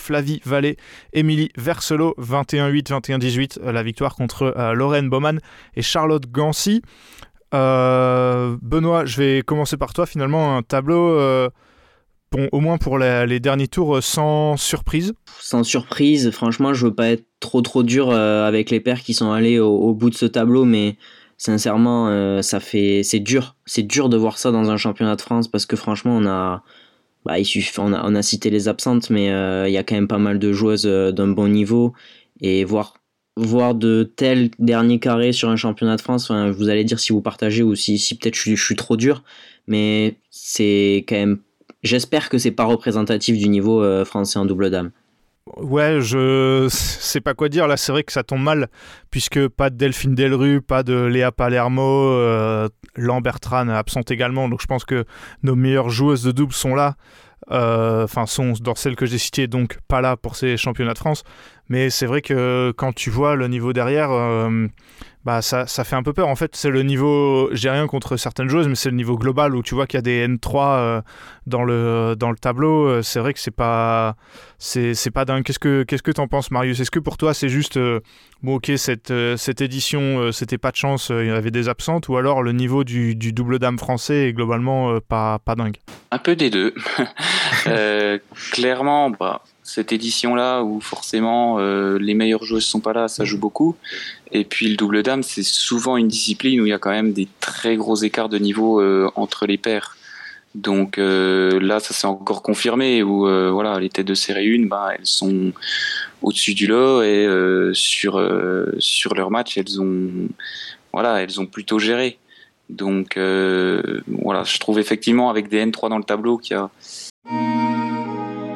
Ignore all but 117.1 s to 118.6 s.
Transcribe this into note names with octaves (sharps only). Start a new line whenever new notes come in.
B2 A#3 D#4 A#4
B2 G#3 B3 D#4 G#4